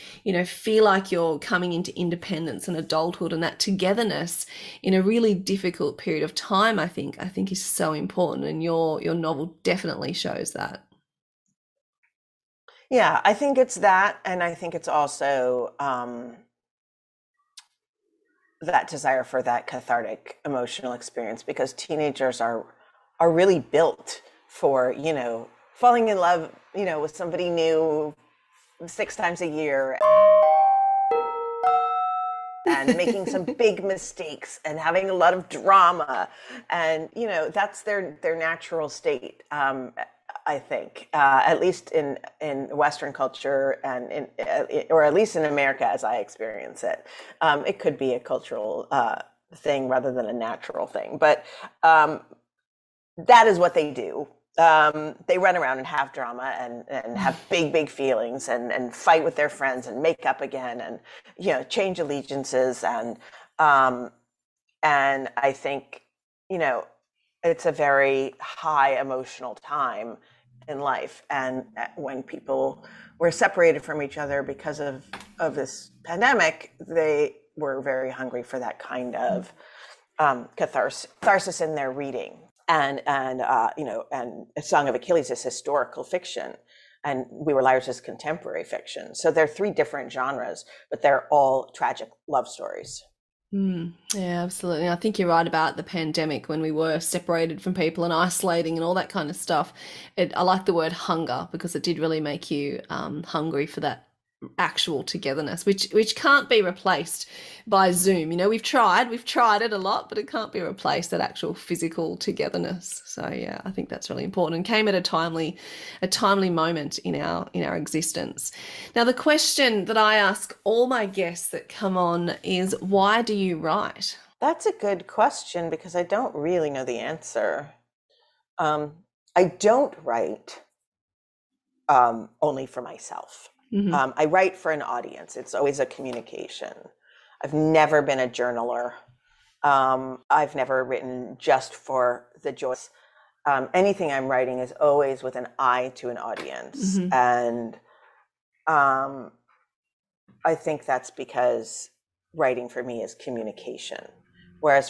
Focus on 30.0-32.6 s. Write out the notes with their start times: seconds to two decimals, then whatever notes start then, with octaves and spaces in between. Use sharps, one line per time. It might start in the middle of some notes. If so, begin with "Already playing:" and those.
30.01 D#5 C6 C#6
30.43 G5
31.11 A#4
31.63 F#5 E6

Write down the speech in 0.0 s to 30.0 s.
you know, feel like you're coming into independence and adulthood and that togetherness in a really difficult period of time, I think, I think is so important. And your your novel definitely shows that. Yeah, I think it's that. And I think it's also um that desire for that cathartic emotional experience because teenagers are are really built for you know falling in love you know with somebody new six times a year